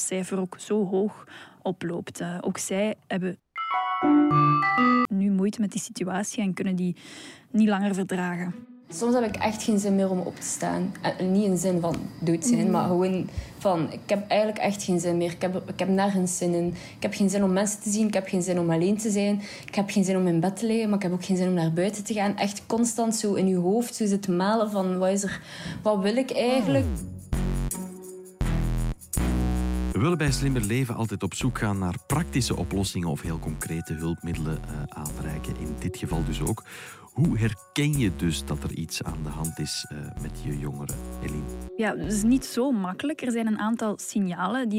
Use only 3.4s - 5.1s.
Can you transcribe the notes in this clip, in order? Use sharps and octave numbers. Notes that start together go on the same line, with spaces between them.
E6 C7
F#5 B5 C#6
D4 F4 F#5
D3 D6
G5 B6
B3 D#6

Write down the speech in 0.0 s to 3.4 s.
cijfer ook zo hoog oploopt. Uh, ook zij hebben